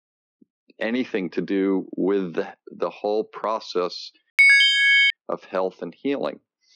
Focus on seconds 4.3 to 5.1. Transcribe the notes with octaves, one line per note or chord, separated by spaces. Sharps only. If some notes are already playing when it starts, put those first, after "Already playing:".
C#7
G#6
G7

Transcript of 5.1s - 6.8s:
of health and healing.